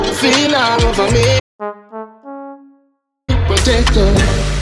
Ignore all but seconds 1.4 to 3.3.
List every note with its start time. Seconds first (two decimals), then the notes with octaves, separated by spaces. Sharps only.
1.60 G#3
1.92 A3
2.25 C#4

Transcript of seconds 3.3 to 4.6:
protect them.